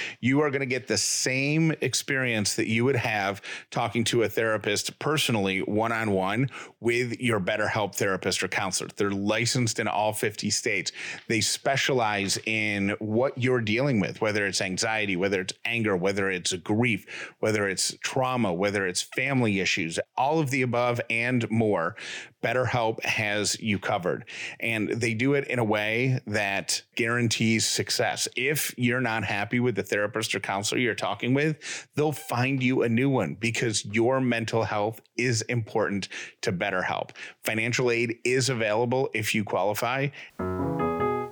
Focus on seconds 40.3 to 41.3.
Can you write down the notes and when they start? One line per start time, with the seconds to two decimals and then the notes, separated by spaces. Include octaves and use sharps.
40.39 F#2
40.59 C#3 E3
40.79 E2 G#4
40.99 B2 G#4